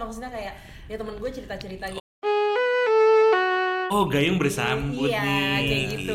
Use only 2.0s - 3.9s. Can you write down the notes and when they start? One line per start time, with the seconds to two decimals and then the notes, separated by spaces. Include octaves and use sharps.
2.24 G#4
2.56 B4
2.86 A4
3.33 F#4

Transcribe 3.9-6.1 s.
Oh, gayung bersambut Iya nih, kayak gitu.